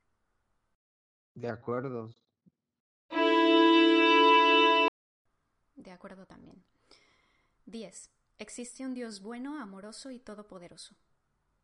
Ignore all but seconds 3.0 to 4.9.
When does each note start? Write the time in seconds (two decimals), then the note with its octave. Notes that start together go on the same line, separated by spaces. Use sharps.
3.15 D4 E4 F4 A4 E5
3.96 D4 F4 A4 E5